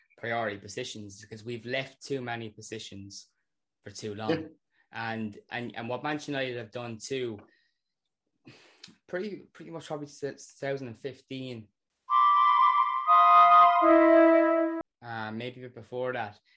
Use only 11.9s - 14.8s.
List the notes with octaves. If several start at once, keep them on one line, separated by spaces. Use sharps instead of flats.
B5 C6 D6
F5 B5 C6 D#6
E4 D#5 E5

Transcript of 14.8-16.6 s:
uh, maybe before that,